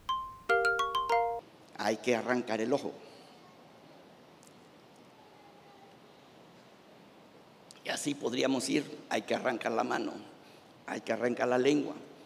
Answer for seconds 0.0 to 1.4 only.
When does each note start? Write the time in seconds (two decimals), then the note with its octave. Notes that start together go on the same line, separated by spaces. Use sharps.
0.09 C6
0.49 G4 A#4 F5 F6
0.65 F6
0.79 C#6
0.95 C6
1.09 A#4 F5 A#5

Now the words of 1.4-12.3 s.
hay que arrancar el ojo. Y así podríamos ir, hay que arrancar la mano, hay que arrancar la lengua,